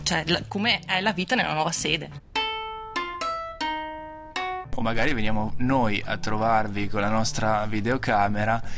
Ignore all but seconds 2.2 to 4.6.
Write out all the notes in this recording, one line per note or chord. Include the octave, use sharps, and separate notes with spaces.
A4
F4
E5
D#4
F#4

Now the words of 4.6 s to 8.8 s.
o magari veniamo noi a trovarvi con la nostra videocamera